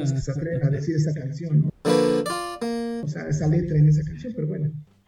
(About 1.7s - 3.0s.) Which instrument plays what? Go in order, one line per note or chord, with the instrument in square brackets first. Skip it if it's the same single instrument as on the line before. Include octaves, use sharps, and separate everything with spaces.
[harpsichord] D3 F3 A#3 D4 F#4 B4
F4 D5
A#3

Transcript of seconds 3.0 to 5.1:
o sea, esa letra en esa canción, pero bueno,